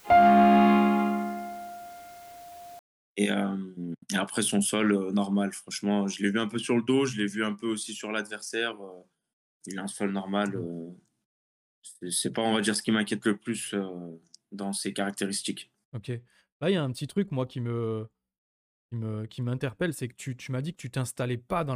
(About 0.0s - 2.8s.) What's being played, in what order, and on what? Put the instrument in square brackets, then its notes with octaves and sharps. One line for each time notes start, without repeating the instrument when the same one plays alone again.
[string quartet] G#3 C#4 F4 G#4 [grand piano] F5